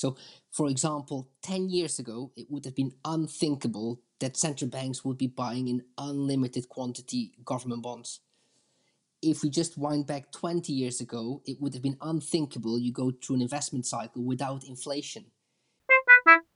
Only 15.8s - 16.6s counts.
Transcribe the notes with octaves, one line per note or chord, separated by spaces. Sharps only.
C5
B4
E4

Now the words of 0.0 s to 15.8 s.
So, for example, 10 years ago, it would have been unthinkable that central banks would be buying in unlimited quantity government bonds. If we just wind back 20 years ago, it would have been unthinkable you go through an investment cycle without inflation.